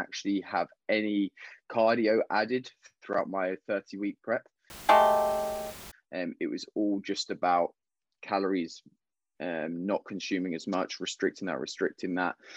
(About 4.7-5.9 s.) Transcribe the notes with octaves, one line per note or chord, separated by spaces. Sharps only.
F#3 G#3 A3 G4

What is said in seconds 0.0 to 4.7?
actually have any cardio added throughout my 30 week prep.